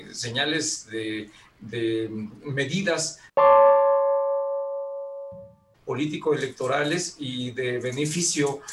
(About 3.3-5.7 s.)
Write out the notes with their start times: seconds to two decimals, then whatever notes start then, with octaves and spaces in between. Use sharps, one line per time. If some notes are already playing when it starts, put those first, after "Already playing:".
3.37 C#5 A5 C6 D6